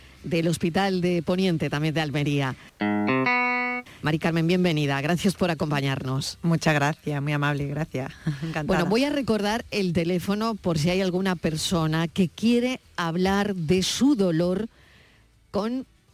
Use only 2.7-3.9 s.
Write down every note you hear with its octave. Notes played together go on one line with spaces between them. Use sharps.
G#2
C3
B3